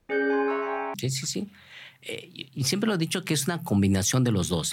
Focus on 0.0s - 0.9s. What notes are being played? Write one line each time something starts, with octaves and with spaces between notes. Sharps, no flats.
C#4 G#4 D5 F#6 G6
G#5 C6
E5 A#5 C#6 E6
G5 G#5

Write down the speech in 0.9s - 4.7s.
Sí, sí, sí. Eh, y siempre lo he dicho que es una combinación de los dos.